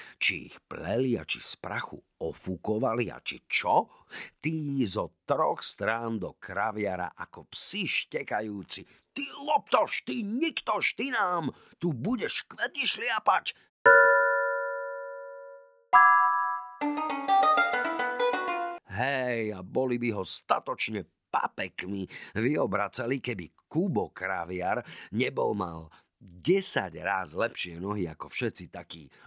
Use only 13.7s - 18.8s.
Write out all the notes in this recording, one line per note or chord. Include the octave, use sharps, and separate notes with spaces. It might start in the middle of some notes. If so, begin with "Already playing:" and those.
A#4 C#5 B5 F6 F#6 A6
F#5 B5 D6 E6 G#6
D4
D#4
C#4
G4
D#5
F5
B3
E4
B3
B4
F#4
F4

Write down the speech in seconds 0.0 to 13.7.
či ich pleli a či z prachu ofúkovali a či čo? Tí zo troch strán do kraviara ako psi štekajúci. Ty loptoš, ty niktoš, ty nám, tu budeš kvety šliapať.